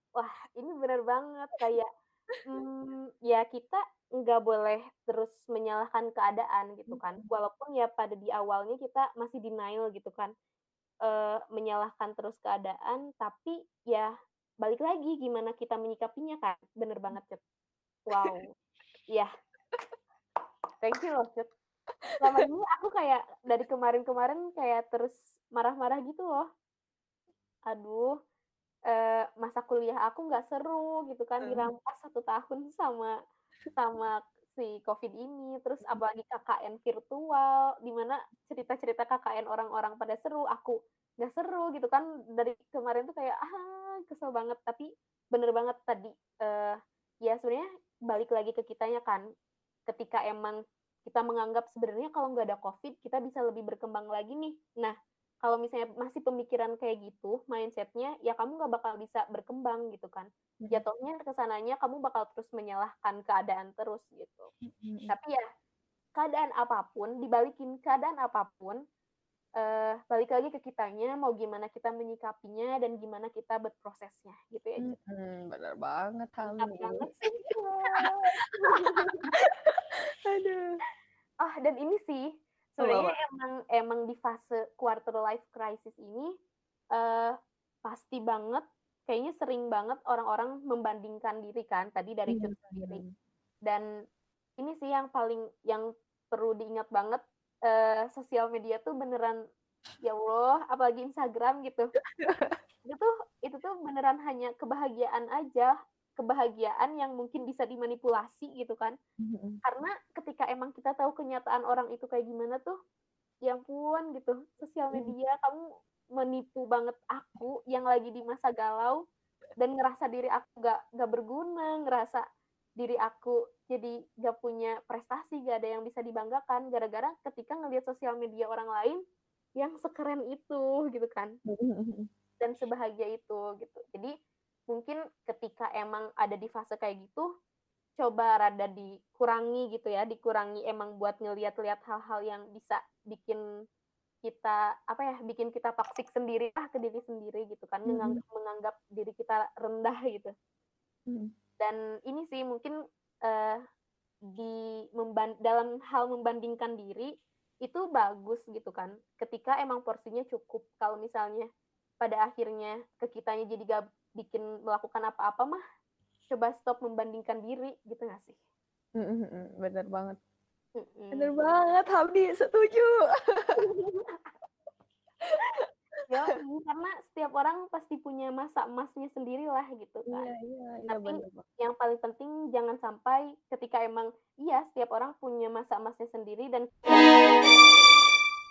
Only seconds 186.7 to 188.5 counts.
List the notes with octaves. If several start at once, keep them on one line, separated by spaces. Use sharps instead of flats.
B3 D#4 G#4
D6